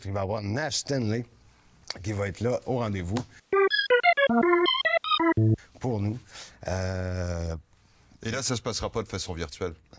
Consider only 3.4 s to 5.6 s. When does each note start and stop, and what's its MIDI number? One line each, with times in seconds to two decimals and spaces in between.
3.53 3.67 67
3.70 3.86 92
3.90 4.00 71
4.03 4.12 77
4.17 4.26 73
4.29 4.41 58
4.43 4.65 65
4.66 4.81 84
4.85 4.97 76
5.04 5.17 87
5.19 5.32 64
5.37 5.54 45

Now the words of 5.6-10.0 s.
pour nous. Euh, Et là, ça se passera pas de façon virtuelle.